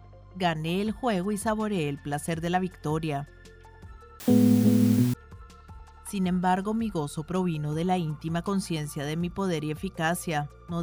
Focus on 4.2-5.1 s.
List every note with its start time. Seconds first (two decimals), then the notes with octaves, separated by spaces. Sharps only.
4.28 A2 G#3 B3
4.63 A2 G#3 B3
4.98 B2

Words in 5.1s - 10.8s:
Sin embargo, mi gozo provino de la íntima conciencia de mi poder y eficacia, no